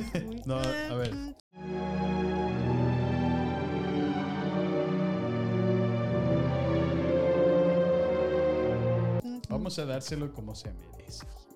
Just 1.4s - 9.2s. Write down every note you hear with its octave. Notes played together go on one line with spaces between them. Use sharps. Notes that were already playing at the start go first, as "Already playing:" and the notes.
D#2 D#3 F#3 G#5
E2 B2 G3 A5
G5
F#2 D3 G3
F#5
F#2 D#3 F#3 D5
D5
A#2 F#3
E2 C3 E3 G3 D5
C#5
F#2 D3 F3 C5
C5
D#2 D#3 F#3
A#2 F3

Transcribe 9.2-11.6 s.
vamos a dárselo como se merece.